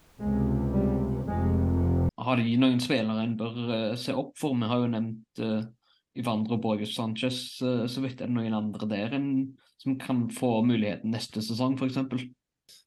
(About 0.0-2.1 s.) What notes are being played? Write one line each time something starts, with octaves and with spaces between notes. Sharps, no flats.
C#2 C3 G#3
G3
F1 F2 C3 G#3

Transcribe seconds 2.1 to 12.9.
har de noen spillere en bør uh, se opp for? Vi har jo nevnt uh, Ivandro Borges Sanchez, uh, så vidt er det noen andre der en, som kan få muligheten neste sesong, f.eks.